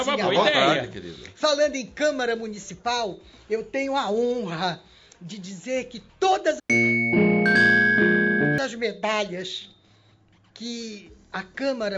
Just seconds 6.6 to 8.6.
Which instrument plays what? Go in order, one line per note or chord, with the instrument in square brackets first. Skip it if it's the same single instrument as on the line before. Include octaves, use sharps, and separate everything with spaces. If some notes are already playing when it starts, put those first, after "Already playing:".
[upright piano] A#2 [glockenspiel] C#7
[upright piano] F3 G#3
[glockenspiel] G6
[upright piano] A#2 [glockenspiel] G#6
[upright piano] F3 G#3
D3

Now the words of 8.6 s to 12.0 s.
as medalhas que a Câmara